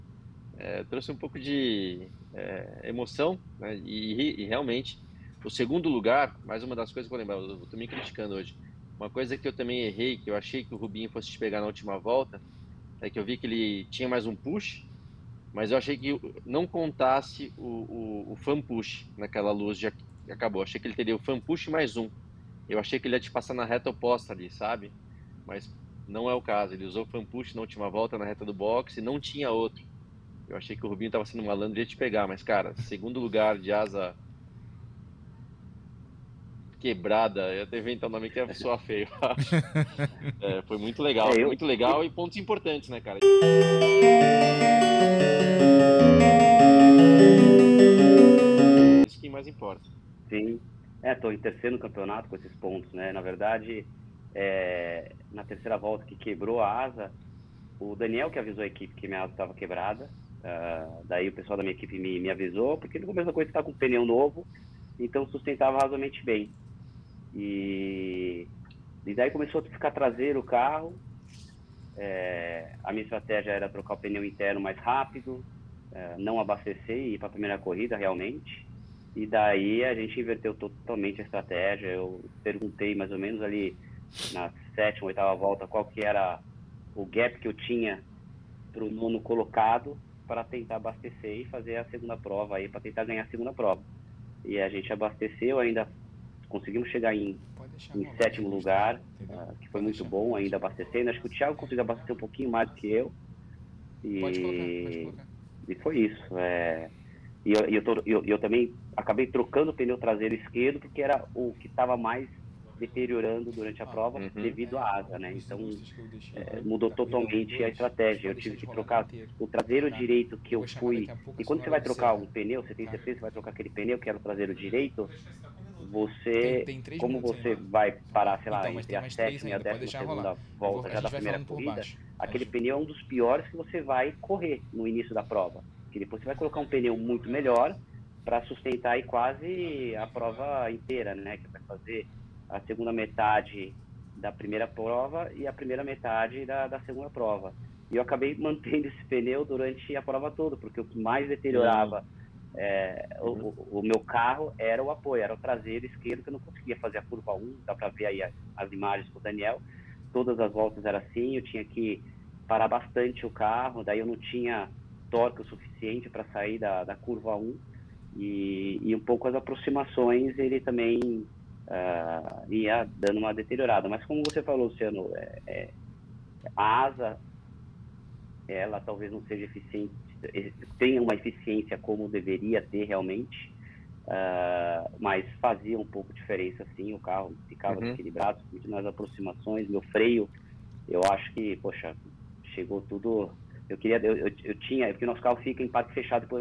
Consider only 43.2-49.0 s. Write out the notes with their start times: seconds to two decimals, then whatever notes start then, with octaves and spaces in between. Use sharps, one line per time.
43.22 G4
43.42 E3
43.61 G4
43.81 E4
44.02 A#3
44.21 D3
44.41 D4
44.61 A#3
44.81 F#4
45.00 F#3
45.20 D3
45.40 F#3
45.60 C#3
45.80 C#3
46.00 E2
46.20 A#3
46.40 A#3
46.59 C#3
46.80 C#3
46.98 E3
47.19 G3
47.38 B3
47.59 B3
47.79 G3
47.98 C#3
48.18 B3
48.38 B3
48.58 C#3
48.77 C#2